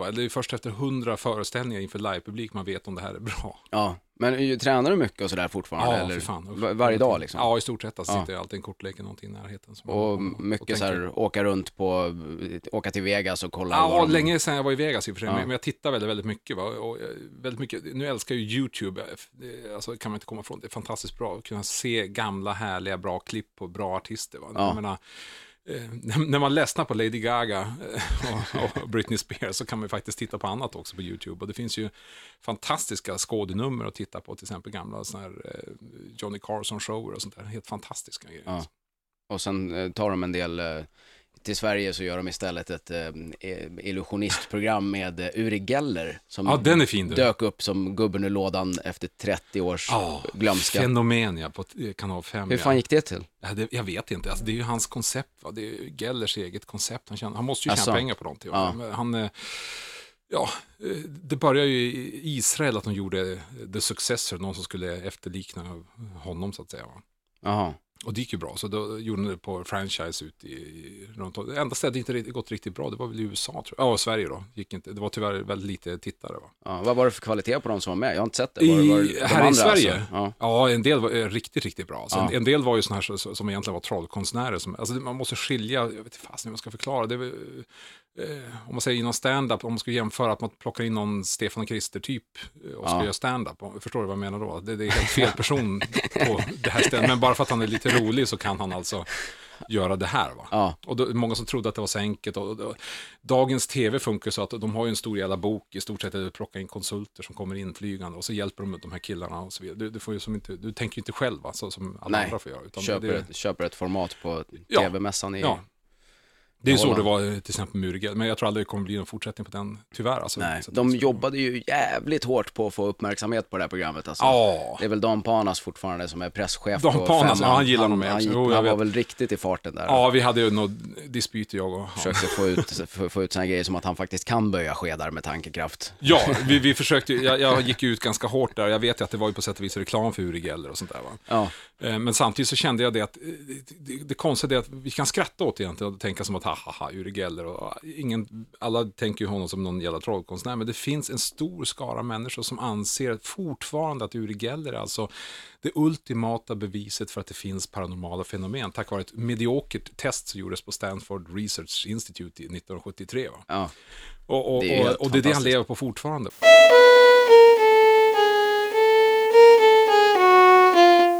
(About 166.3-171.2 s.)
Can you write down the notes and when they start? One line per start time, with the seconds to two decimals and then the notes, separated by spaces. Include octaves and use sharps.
166.43 E5
166.71 B4
167.29 A#4
167.59 A4
168.16 G#4
168.73 A4
169.32 A#4
169.60 A4
169.89 G#4
170.17 F#4
170.75 F4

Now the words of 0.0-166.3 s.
Va? Det är först efter hundra föreställningar inför livepublik man vet om det här är bra. ja. Men eh, tränar du mycket och sådär fortfarande? Ja, eller? fan. Va- Varje dag liksom? Ja, i stort sett. Alltså, Ja. sitter alltid en kortlek eller någonting i närheten. Och man- mycket så tänker- här, åka runt på, åka till Vegas och kolla Ja, de- länge sedan jag var i Vegas i och för sig, Ja. men jag tittar väldigt, väldigt mycket. Va? Och eh, väldigt mycket. Nu älskar jag ju YouTube, Det- alltså kan man inte komma ifrån. Det är fantastiskt bra att kunna se gamla, härliga, bra klipp på bra artister. Va? Ja. Jag menar, eh, när, när man ledsnar på Lady Gaga eh, och, Britney Spears så kan man faktiskt titta på annat också på YouTube. Och det finns ju fantastiska skådenummer att titta på, till exempel gamla såna här, eh, Johnny Carson-shower och sånt där. Helt fantastiska grejer. Ja. Och sen eh, tar de en del, eh, till Sverige så gör de istället ett eh, illusionistprogram med eh, Uri Geller som Ja, den är fin du. dök upp som gubben ur lådan efter 30 års Ja, glömska. Fenomen ja, på eh, kanal 5. Hur fan gick det till? Ja, det, jag vet inte, alltså, det är ju hans koncept. Va? Det är Gellers eget koncept. Han, tjänar, han måste ju tjäna pengar på någonting. Ja. Han, eh, ja, det började ju i Israel att de gjorde The Successor, någon som skulle efterlikna honom så att säga. Jaha. Och det gick ju bra, så då gjorde de det på franchise ut i, i runt om. Det enda stället det inte gått riktigt bra, det var väl i USA tror jag. Ja, Sverige då. Gick inte. Det var tyvärr väldigt lite tittare. Va? Ja, vad var det för kvalitet på de som var med? Jag har inte sett det. Var, I, var, det de här i andra, Sverige? Alltså? Ja. Ja, en del var eh, riktigt, riktigt bra. Alltså, Ja. en, en del var ju sådana här som, egentligen var trollkonstnärer. Som, alltså, man måste skilja, jag vet inte fasen hur man ska förklara. Det eh, om man säger inom stand-up, om man ska jämföra att man plockar in någon Stefan och Krister-typ eh, och ska Ja. göra stand-up. Förstår du vad jag menar då? Det, det är helt fel person på det här stället. Men bara för att han är lite rolig så kan han alltså göra det här. Va? Ja. Och då, många som trodde att det var så enkelt. Och, och, dagens tv funkar så att de har ju en stor jävla bok, i stort sett är det plocka in konsulter som kommer in flygande och så hjälper de de här killarna och så vidare. Du, du, får ju som inte, du tänker ju inte själv va, så som alla Nej, andra får göra. Utan Köper, det, ett, köper ett format på Ja. tv-mässan i... ja, det är så Holland. det var eh, till exempel med men jag tror aldrig det kommer bli någon fortsättning på den, tyvärr. Alltså. Nej, Så- de så- jobbade ju jävligt hårt på att få uppmärksamhet på det här programmet. Alltså. Ja, Det är väl Dan Panas fortfarande som är presschef Dan Panas, ja, han gillar nog mig han, Jo, jag han var väl riktigt i farten där. ja, vi hade ju något dispyt jag och han. Försökte få ut, få, få ut såna grejer som att han faktiskt kan böja skedar med tankekraft. Ja, vi, vi försökte, ju- jag, jag gick ju ut ganska hårt där. Jag vet ju att det var ju på sätt och vis reklam för Uri Geller och sånt där. Va? Ja, Eh, Men samtidigt så kände jag det att eh, det, det, det konstiga är att vi kan skratta åt egentligen och tänka som att ha ha ha, Uri Geller och ingen, alla tänker ju honom som någon jävla trollkonstnär men det finns en stor skara människor som anser fortfarande att Uri Geller är alltså det ultimata beviset för att det finns paranormala fenomen tack vare ett mediokert test som gjordes på Stanford Research Institute 1973. Va? ja. Och, och, Det är och, det är det han lever på fortfarande.